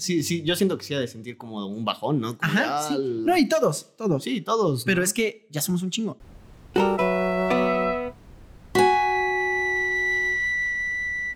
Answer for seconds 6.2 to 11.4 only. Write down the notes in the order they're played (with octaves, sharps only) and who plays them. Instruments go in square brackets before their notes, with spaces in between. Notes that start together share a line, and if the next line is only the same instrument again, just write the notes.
[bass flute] G3 [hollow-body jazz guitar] F#4 A4 A#4
[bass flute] F#3 [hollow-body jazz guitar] B4 [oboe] E5
[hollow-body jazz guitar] B3 D5
[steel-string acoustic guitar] F#4 G#5 [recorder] B6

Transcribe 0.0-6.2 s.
Sí, sí. Yo siento que sí ha de sentir como un bajón, ¿no? Como Ajá, sí. No, y todos, todos. Sí, todos. Pero ¿no? es que ya somos un chingo.